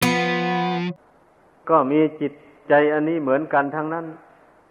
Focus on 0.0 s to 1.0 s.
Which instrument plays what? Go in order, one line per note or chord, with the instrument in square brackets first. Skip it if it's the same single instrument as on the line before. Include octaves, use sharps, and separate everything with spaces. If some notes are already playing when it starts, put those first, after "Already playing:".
[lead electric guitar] F3 [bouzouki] B3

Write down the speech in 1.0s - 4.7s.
ก็มีจิตใจอันนี้เหมือนกันทั้งนั้น